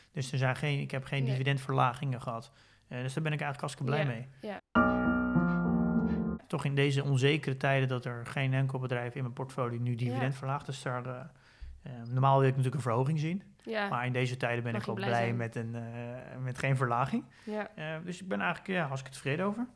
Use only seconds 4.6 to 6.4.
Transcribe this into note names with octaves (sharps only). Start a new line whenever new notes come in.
B1 D6 F6
B1
F3
D#2
D2